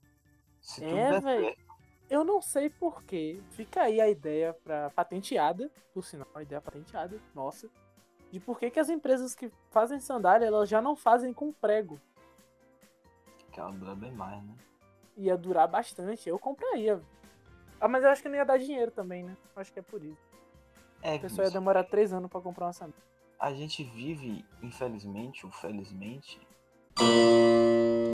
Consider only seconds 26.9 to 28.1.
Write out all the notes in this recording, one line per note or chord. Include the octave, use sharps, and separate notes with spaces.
A#2 B5 D6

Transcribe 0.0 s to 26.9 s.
Se tudo é, velho. Eu não sei porquê. Fica aí a ideia pra patenteada, por sinal, a ideia patenteada, nossa. De por que, que as empresas que fazem sandália, elas já não fazem com prego. Que ela dura bem mais, né? Ia durar bastante. Eu compraria. Ah, mas eu acho que não ia dar dinheiro também, né? Acho que é por isso. É, a pessoa ia demorar três anos para comprar uma sandália. A gente vive, infelizmente ou felizmente,